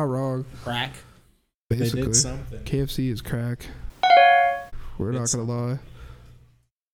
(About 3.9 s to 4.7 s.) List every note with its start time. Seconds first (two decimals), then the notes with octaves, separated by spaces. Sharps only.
4.03 F#5
4.10 F5
4.17 C#5